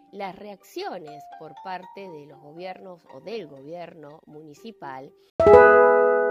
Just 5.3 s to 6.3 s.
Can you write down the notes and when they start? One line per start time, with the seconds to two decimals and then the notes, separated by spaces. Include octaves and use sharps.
5.40 E5
5.47 G#4
5.53 B4